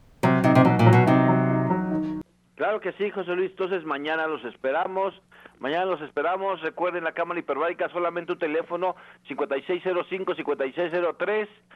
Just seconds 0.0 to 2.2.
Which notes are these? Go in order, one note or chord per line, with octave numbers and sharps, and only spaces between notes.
C3 F#3
C3 D#4
C3
B2 F#3
A#2
F#3
B2
C3 D#4
F#3
D#4
F#3
D#3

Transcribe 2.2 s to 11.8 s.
Claro que sí, José Luis. Entonces mañana los esperamos. Mañana los esperamos. Recuerden la cámara hiperbárica, solamente un teléfono 5605-5603